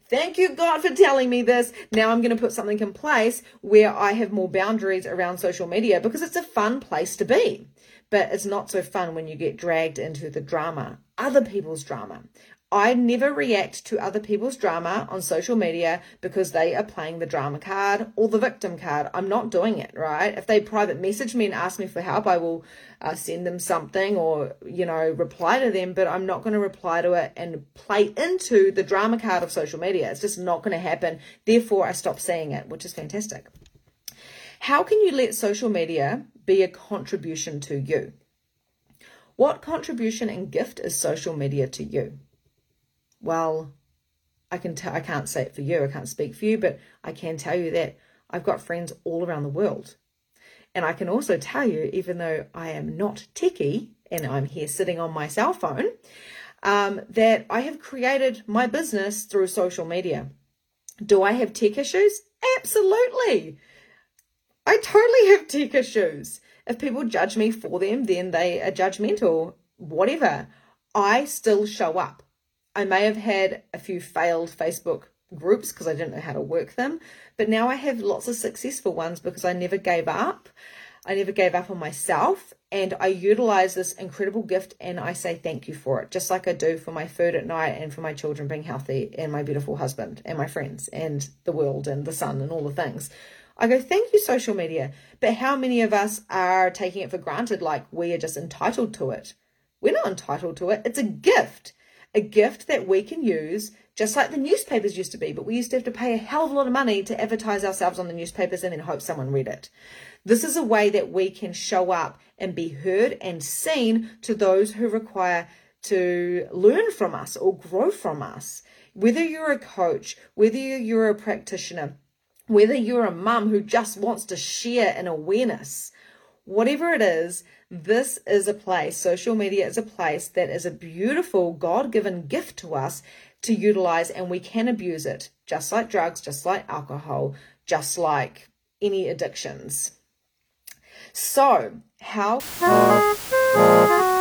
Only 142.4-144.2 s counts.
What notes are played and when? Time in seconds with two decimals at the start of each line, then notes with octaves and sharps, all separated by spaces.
142.61 F4
142.67 A#2 G#3 F#4
142.89 G#4
143.32 C5
143.54 A#2 F3 G#3 G#4
143.89 F4
143.98 F#4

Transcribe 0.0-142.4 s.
Thank you, God, for telling me this. Now I'm going to put something in place where I have more boundaries around social media because it's a fun place to be. But it's not so fun when you get dragged into the drama, other people's drama. I never react to other people's drama on social media because they are playing the drama card or the victim card. I'm not doing it, right? If they private message me and ask me for help, I will uh, send them something or, you know, reply to them, but I'm not going to reply to it and play into the drama card of social media. It's just not going to happen. Therefore, I stop seeing it, which is fantastic. How can you let social media be a contribution to you? What contribution and gift is social media to you? Well, I can tell I can't say it for you, I can't speak for you, but I can tell you that I've got friends all around the world. And I can also tell you, even though I am not techie and I'm here sitting on my cell phone, um, that I have created my business through social media. Do I have tech issues? Absolutely. I totally have tech issues. If people judge me for them, then they are judgmental, whatever. I still show up. I may have had a few failed Facebook groups because I didn't know how to work them, but now I have lots of successful ones because I never gave up. I never gave up on myself and I utilize this incredible gift and I say thank you for it, just like I do for my food at night and for my children being healthy and my beautiful husband and my friends and the world and the sun and all the things. I go, thank you, social media. But how many of us are taking it for granted like we are just entitled to it? We're not entitled to it. It's a gift, a gift that we can use just like the newspapers used to be, but we used to have to pay a hell of a lot of money to advertise ourselves on the newspapers and then hope someone read it. This is a way that we can show up and be heard and seen to those who require to learn from us or grow from us. Whether you're a coach, whether you're a practitioner, whether you're a mum who just wants to share an awareness, whatever it is, this is a place, social media is a place that is a beautiful God given gift to us to utilize, and we can abuse it, just like drugs, just like alcohol, just like any addictions. So, how